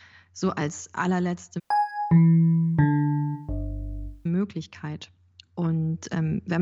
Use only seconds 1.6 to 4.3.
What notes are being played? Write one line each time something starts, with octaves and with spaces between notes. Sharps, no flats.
G#5
E3
D3
G1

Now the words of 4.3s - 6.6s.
Möglichkeit. Und ähm, wenn